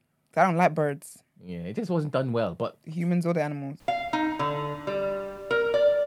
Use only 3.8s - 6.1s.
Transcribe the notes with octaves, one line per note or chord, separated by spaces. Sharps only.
F5
D#4
D3
G3
A#4
D5